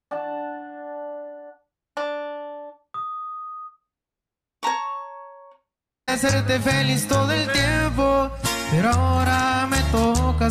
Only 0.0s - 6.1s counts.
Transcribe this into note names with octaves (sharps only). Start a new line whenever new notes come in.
D4 F#5 A5
D4
D#6
C#5 A5 A#5 C#6